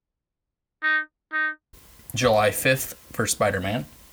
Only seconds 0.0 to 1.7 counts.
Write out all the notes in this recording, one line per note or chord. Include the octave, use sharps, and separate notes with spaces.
D#4
D#4